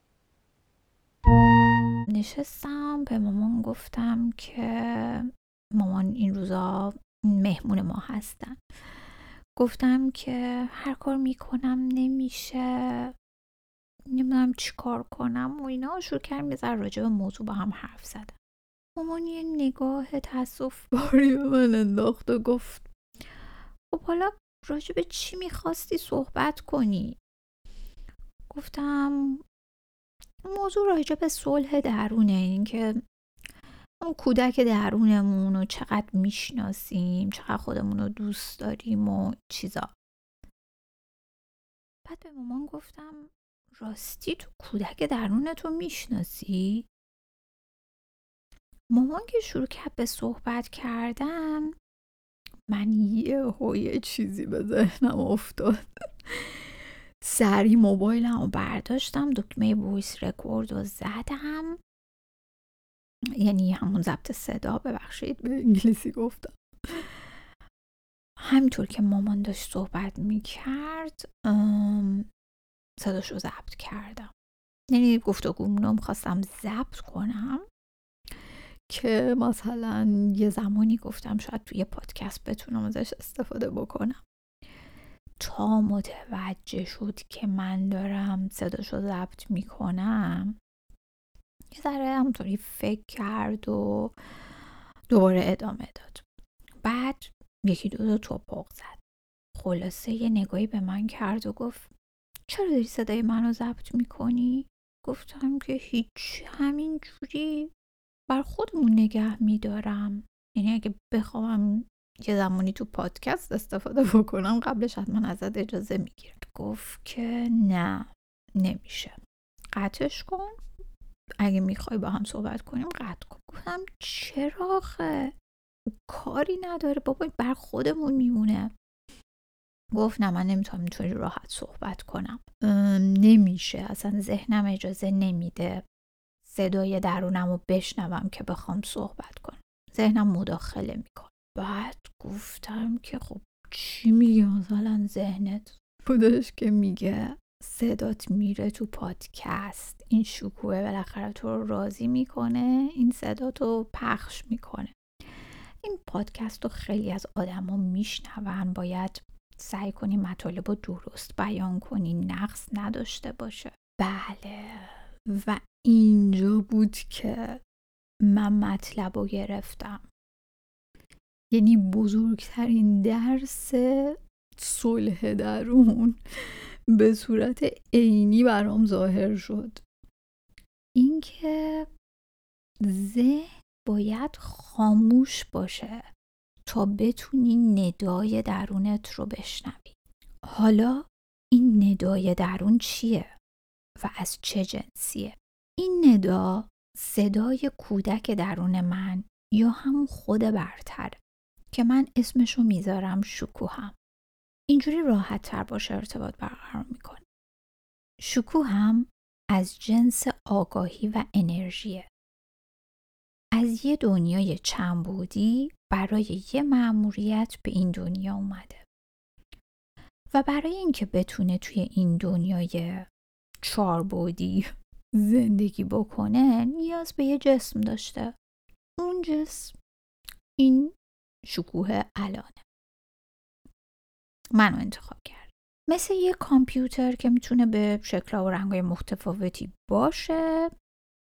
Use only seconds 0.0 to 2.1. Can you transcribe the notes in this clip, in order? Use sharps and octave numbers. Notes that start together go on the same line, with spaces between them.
A#2 A#3 A#5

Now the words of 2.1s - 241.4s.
نشستم. به مامان گفتم که مامان این روزا مهمون ما هستن. گفتم که هر کار می‌کنم نمیشه. نمی‌دونم چی کار کنم و اینا. شروع کردم یه ذره راجع به موضوع با هم حرف زدم مامان یه نگاه تصف باری به من انداخت و گفت خب حالا راجع به چی می‌خواستی صحبت کنی؟ گفتم موضوع راجع به صلح درونه این که اون کودک درونمون رو چقدر می‌شناسیم چقدر خودمون رو دوست داریم و چیزا. بعد به مامان گفتم راستی تو کودک درونتو می‌شناسی؟ مامان که شروع کرد به صحبت کردن من یه یه چیزی به ذهنم افتاد. سری موبایلم رو برداشتم دکمه ویس رکورد رو زدم. یعنی همون ضبط صدا ببخشید به انگلیسی گفتم. همینطور که مامان داشت صحبت می‌کرد صداش رو ضبط کردم. یعنی گفتگومونو خواستم ضبط کنم که مثلا یه زمانی گفتم شاید توی پادکست بتونم ازش استفاده بکنم. تا متوجه شد که من دارم صداش رو ضبط می‌کنم یه ذره همونطوری فکر کرد و دوباره ادامه داد. بعد یکی دو دو توپق زد. خلاصه یه نگاهی به من کرد و گفت چرا داری صدای منو ضبط می‌کنی؟ گفتم که هیچ همین جوری بر خودمون نگه میدارم. یعنی اگه بخوام یه زمانی تو پادکست استفاده بکنم قبلش حتما ازت اجازه می‌گیرم. گفت که نه نمیشه. قطعش کن. اگه می‌خوای با هم صحبت کنیم قطع کن. گفتم چرا آخه؟ کاری نداره. بابا بر خودمون میمونه. گفت نه من نمی‌تونم اینطوری راحت صحبت کنم. نمیشه. اصلا ذهنم اجازه نمیده صدای درونم رو بشنوم که بخوام صحبت کنم. ذهنم مداخله می‌کنه. بعد گفتم که خب چی میگه مثلا ذهنت بودش که میگه صدات میره تو پادکست. این شکوه بالاخره تو رو راضی می‌کنه. این صدات رو پخش می‌کنه. این پادکست رو خیلی از آدما میشنون. باید سعی کنی مطالب رو درست بیان کنی نقص نداشته باشه. بله. و اینجا بود که من مطلب رو گرفتم. یعنی بزرگترین درس صلح درون به صورت عینی برام ظاهر شد. اینکه ذهن باید خاموش باشه. تا بتونی ندای درونت رو بشنوی. حالا این ندای درون چیه و از چه جنسیه؟ این ندا صدای کودک درون من یا همون خود برتره که من اسمشو می‌ذارم شکوهم اینجوری راحت تر باشه ارتباط برقرار می‌کنه شکوهم از جنس آگاهی و انرژیه. از یه دنیای چنبودی برای یه مأموریت به این دنیا اومده. و برای اینکه بتونه توی این دنیای چاربودی زندگی بکنه نیاز به یه جسم داشته. اون جسم این شکوه الانه. منو انتخاب کرد. مثل یه کامپیوتر که می‌تونه به شکل و رنگای متفاوتی باشه